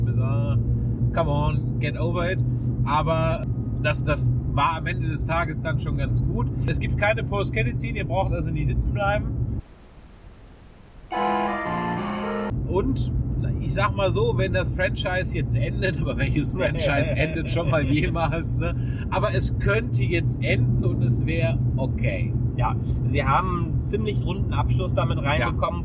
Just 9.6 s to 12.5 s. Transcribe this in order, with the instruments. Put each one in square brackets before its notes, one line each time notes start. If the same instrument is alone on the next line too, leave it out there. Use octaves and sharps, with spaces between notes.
[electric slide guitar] G#3 B4 F#5 [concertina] E4 F4 G#5
[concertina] D#5 F5 D6
[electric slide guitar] F2 A#2 F3 [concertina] A5 C6
[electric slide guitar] G#3 F#4 [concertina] D6
[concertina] A4 A#4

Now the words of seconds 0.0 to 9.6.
mir so, ah, come on, get over it. Aber das, das war am Ende des Tages dann schon ganz gut. Es gibt keine Post-Credit-Scene, ihr braucht also nicht sitzen bleiben.